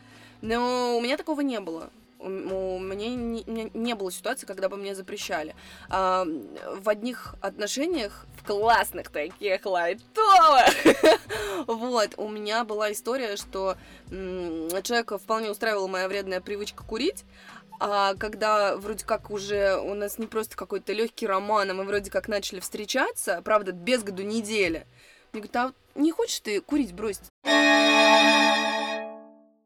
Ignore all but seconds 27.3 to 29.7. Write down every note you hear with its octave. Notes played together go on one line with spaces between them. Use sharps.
A3 D4 G#5 A#6